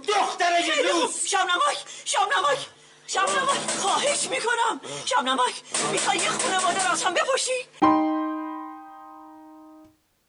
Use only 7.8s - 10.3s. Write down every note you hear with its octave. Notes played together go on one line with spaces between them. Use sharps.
D#4 G5 B5 C6